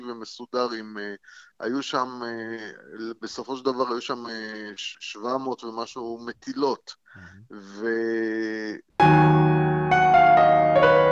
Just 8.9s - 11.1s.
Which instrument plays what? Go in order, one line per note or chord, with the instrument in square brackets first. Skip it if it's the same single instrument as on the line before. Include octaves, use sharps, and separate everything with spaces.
[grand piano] D#2 D#3 F#3 G#5
F#5
F5
D#5
C#5
B4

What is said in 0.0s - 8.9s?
ומסודר עם... היו שם, בסופו של דבר היו שם 700 ומשהו מטילות. ו...